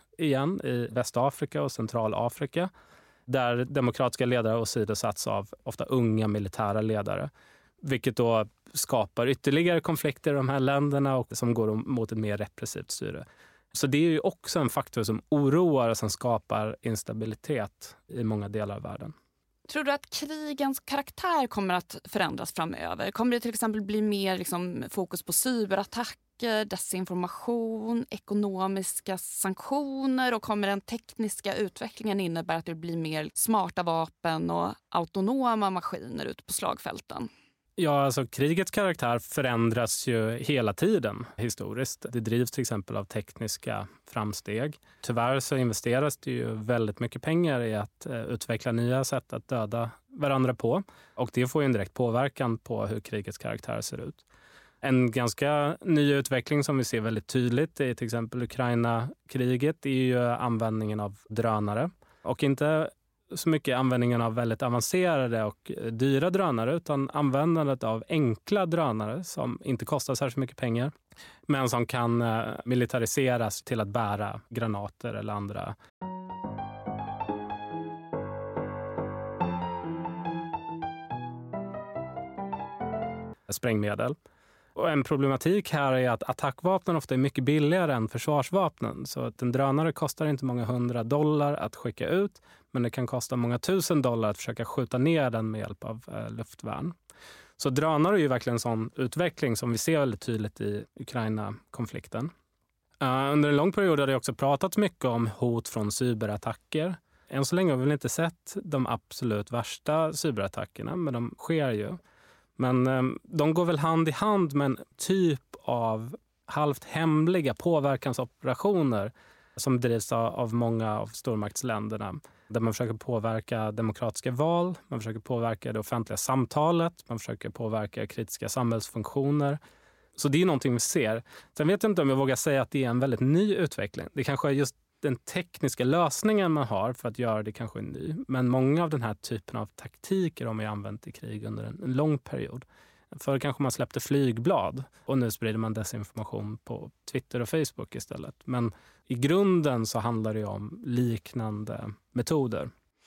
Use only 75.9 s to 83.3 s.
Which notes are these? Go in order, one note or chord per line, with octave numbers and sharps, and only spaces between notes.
F#3 A#5
A#5
G#1
G5
G#1 F#5
G#5
G5
A5
G#2 G#5
G#5
E3
G1
G1
G1
F2 A5
A#5
E3
A5
E3 G#5
A5
E3
G5
B2 G#5
G3 E5
D#5
C2 E5
F5
G3 G5
A5
G#5
F1 F#5
E5
F5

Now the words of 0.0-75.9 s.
igen i Västafrika och Centralafrika där demokratiska ledare åsidosatts av ofta unga militära ledare. Vilket då skapar ytterligare konflikter i de här länderna och som går mot ett mer repressivt styre. Så det är ju också en faktor som oroar och som skapar instabilitet i många delar av världen. Tror du att krigens karaktär kommer att förändras framöver? Kommer det till exempel bli mer liksom, fokus på cyberattacker, desinformation, ekonomiska sanktioner och kommer den tekniska utvecklingen innebära att det blir mer smarta vapen och autonoma maskiner ute på slagfälten? Ja, alltså krigets karaktär förändras ju hela tiden historiskt. Det drivs till exempel av tekniska framsteg. Tyvärr så investeras det ju väldigt mycket pengar i att eh, utveckla nya sätt att döda varandra på. Och det får ju en direkt påverkan på hur krigets karaktär ser ut. En ganska ny utveckling som vi ser väldigt tydligt i till exempel Ukraina-kriget är ju användningen av drönare. Och inte så mycket användningen av väldigt avancerade och dyra drönare utan användandet av enkla drönare som inte kostar särskilt mycket pengar men som kan eh, militariseras till att bära granater eller andra